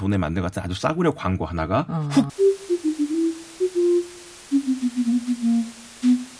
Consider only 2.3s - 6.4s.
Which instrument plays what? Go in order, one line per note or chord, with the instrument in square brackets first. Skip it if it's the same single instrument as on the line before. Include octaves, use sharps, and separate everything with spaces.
[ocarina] G4
F4
D#4
D4
D#4
E4
F#4
F4
C#4
C4
B3
B3
A#3
B3
B3
A#3
B3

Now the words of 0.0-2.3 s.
돈에 만든 것 같은 아주 싸구려 광고 하나가 어. 훅